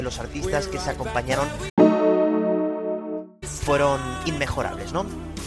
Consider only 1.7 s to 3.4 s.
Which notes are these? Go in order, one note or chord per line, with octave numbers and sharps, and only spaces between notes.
F#3 A3 D#4